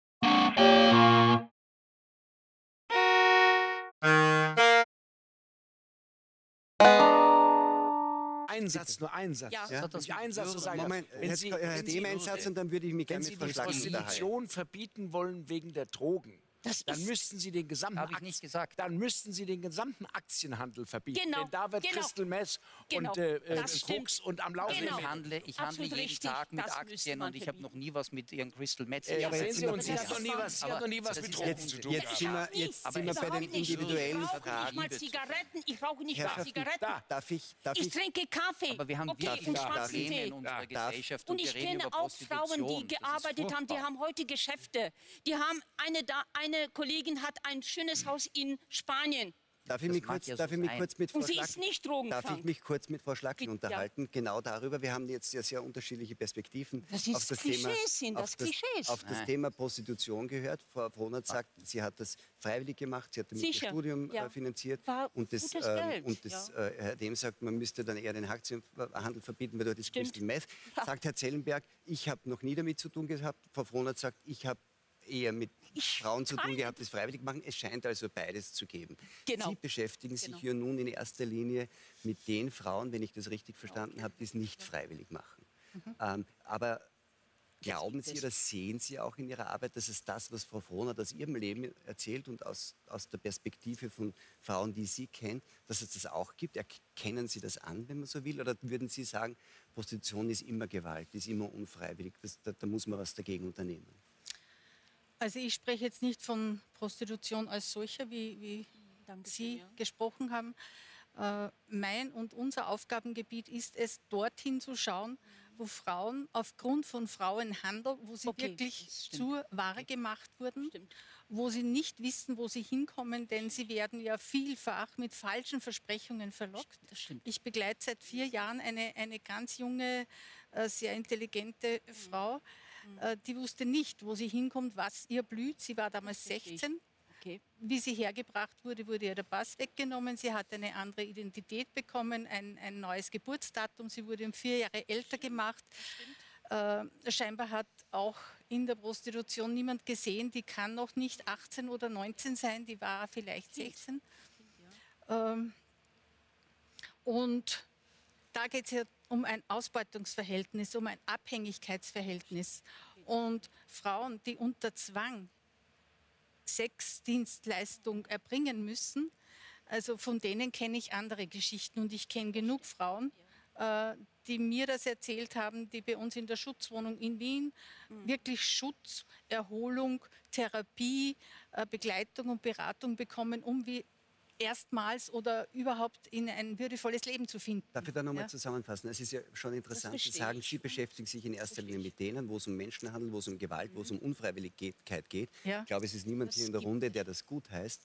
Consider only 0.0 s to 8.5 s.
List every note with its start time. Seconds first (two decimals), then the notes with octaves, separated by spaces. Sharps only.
0.23 A#3 C4 D4 F#5 C#6
0.58 A#3 F4 G4 C#5 D5 G5
0.91 A#2 F4 C#6
2.91 F#4 A#4
4.04 D#3
4.57 A#3
6.80 G#3 B3
6.99 D4 A#5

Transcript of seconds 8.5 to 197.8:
einen Satz, nur einen Satz? Ja. Hat das Darf ich mit einen Satz zu sagen? Moment, Wenn Sie- Herr wenn Sie- Dehm einen Satz und dann würde ich mich Wenn gerne Sie mit die Frau Schlacken unterhalten. Prostitution verbieten wollen wegen der Drogen, Das dann müssten Sie den gesamten Habe ich nicht gesagt. Dann müssten Sie den gesamten Aktienhandel verbieten. Genau, Denn da wird genau. Crystal Meth Genau, und äh, äh, und am Laufen. Genau. Ich handle, ich handle jeden richtig. Tag mit Aktien und ich habe noch verbieten. nie was mit Ihren Crystal Meth. Äh, Ja, aber sehen Sie, wir- sie hat noch nie was, sie hat noch nie was mit Drogen zu tun. jetzt sind wir- jetzt sind wir bei den individuellen ich rauche Fragen. Nicht mal Zigaretten. Ich rauche nicht mal Zigaretten. da. Darf ich, darf Ich ich, trinke Kaffee. Aber wir haben okay, wirklich Probleme in unserer Gesellschaft Und ich kenne auch Frauen, die gearbeitet haben, die haben heute Geschäfte. Die haben eine, da, eine Kollegin hat ein schönes Haus in Spanien. darf ich Das mich kurz, ja darf so ich mich kurz mit Frau Und sie Schlacken- ist nicht drogenkrank. Darf ich mich kurz mit Frau Schlacken Bitte, unterhalten? Genau darüber. Wir haben jetzt ja sehr unterschiedliche Perspektiven Das ist auf das Klischees Thema, sind auf das Klischees. auf das. Thema Prostitution gehört. Frau Frohnert sagt, sie hat das freiwillig gemacht, sie hat damit Sicher, ihr Studium ja. äh, finanziert. War und das, gutes ähm, Geld, und das ja. äh, Herr Dem sagt, man müsste dann eher den Aktienhandel verbieten, weil dort ist. Crystal Meth. Ja. Sagt Herr Zellenberg, ich habe noch nie damit zu tun gehabt. Frau Frohnert sagt, ich habe eher mit Frauen zu tun gehabt, das freiwillig machen. Es scheint also beides zu geben. Genau. Sie beschäftigen sich Genau. hier nun in erster Linie mit den Frauen, wenn ich das richtig verstanden habe, die es nicht freiwillig machen. Ähm, aber glauben Sie oder sehen Sie auch in Ihrer Arbeit, dass es das, was Frau Frohnert aus ihrem Leben erzählt und aus, aus der Perspektive von Frauen, die Sie kennt, dass es das auch gibt? Erkennen Sie das an, wenn man so will? Oder würden Sie sagen, Prostitution ist immer Gewalt, ist immer unfreiwillig, das, da, da muss man was dagegen unternehmen? Also ich spreche jetzt nicht von Prostitution als solcher, wie, wie Dankeschön, Sie ja. gesprochen haben. Äh, mein und unser Aufgabengebiet ist es, dorthin zu schauen, wo Frauen aufgrund von Frauenhandel, wo sie Okay, wirklich zur Ware gemacht wurden, Stimmt. wo sie nicht wissen, wo sie hinkommen, denn sie werden ja vielfach mit falschen Versprechungen verlockt. Ich begleite seit vier Jahren eine, eine ganz junge, äh, sehr intelligente Frau, äh, die wusste nicht, wo sie hinkommt, was ihr blüht. Sie war damals Verstehe ich. 16. Okay. Wie sie hergebracht wurde, wurde ihr der Pass weggenommen. Sie hat eine andere Identität bekommen, ein, ein neues Geburtsdatum. Sie wurde um vier Jahre älter gemacht. Äh, scheinbar hat auch in der Prostitution niemand gesehen, die kann noch nicht 18 oder 19 sein, die war vielleicht 16. Ähm, und da geht es ja um ein Ausbeutungsverhältnis, um ein Abhängigkeitsverhältnis. Und Frauen, die unter Zwang Sexdienstleistung erbringen müssen, also von denen kenne ich andere Geschichten und ich kenne genug Frauen, äh, die mir das erzählt haben, die bei uns in der Schutzwohnung in Wien mhm. wirklich Schutz, Erholung, Therapie, äh, Begleitung und Beratung bekommen, um wie erstmals oder überhaupt in ein würdevolles Leben zu finden. Darf ich da nochmal ja? zusammenfassen? Es ist ja schon interessant zu sagen, Sie beschäftigen sich in erster Linie mit denen, wo es um Menschenhandel, wo es um Gewalt, wo es um Unfreiwilligkeit geht. Ja. Ich glaube, es ist niemand das hier in der Runde, der das gut heißt.